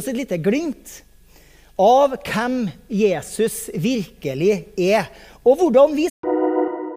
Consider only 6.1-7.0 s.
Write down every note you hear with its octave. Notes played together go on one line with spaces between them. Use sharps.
D#4 F4 F#4 A#4 B4